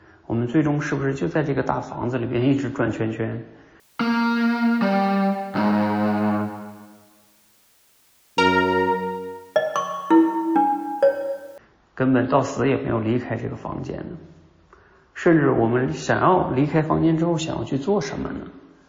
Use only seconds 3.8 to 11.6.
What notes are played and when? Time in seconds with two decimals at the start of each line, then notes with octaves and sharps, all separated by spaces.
4.01 A#3
4.82 G3
5.55 B1 G#2
8.38 F#2 A#4 A#5
9.56 D#5
9.76 C#6
10.10 E4
10.56 D4
11.03 C#5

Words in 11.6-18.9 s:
根本到死也没有离开这个房间呢？甚至我们想要离开房间之后，想要去做什么呢？